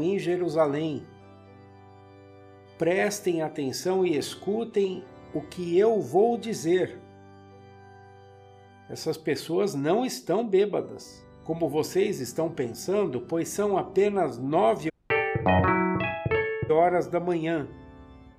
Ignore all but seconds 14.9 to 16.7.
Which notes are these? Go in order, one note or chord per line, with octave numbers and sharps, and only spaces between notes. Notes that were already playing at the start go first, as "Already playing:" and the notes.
G4 A4 D5
F#2 B4 D#5
F#3 E4
E5 G#5
A4 C#5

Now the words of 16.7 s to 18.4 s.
horas da manhã.